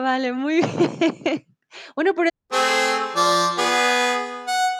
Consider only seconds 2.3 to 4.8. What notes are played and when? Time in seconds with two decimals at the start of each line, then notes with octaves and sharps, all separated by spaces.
2.53 A3 C4 G#4
3.16 F3 D5
3.58 B3 G#4
4.48 F#5